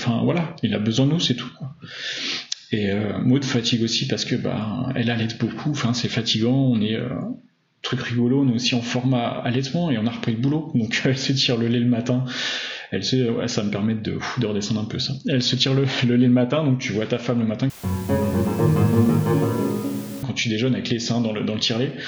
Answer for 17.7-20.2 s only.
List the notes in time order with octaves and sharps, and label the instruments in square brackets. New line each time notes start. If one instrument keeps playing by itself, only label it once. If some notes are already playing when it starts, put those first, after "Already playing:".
[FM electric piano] F#2 [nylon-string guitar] B2
[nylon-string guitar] C#3 [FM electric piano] G#3
[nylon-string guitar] B2
[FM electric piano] F#2 [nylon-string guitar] A#2
[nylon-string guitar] G#2
[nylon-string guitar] A#2 [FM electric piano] D#3
[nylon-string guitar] G#2
[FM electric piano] A#3
[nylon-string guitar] A#2
[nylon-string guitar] G#2 [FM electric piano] D#3
[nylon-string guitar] A#2
[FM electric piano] C#4
[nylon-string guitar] B2
[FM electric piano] G#3
C#4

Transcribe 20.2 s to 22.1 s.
quand tu déjeunes avec les seins dans le, dans le tire-lait.